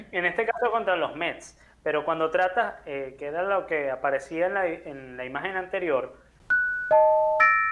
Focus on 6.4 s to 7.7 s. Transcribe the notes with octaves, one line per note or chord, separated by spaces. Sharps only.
F#6
D#5 A5
E6 A6 A#6 D7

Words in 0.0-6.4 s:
En este caso contra los Mets. Pero cuando trata, eh, que era lo que aparecía en la, en la imagen anterior,